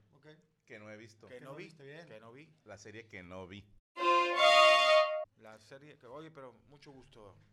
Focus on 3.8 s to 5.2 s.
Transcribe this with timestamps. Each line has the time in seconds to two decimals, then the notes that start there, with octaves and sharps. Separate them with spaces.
3.99 F4 C5
4.36 D#5 F5 C#6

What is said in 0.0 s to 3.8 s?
Ok. Que no he visto. Que no vi. bien. Que no vi. La serie que no vi.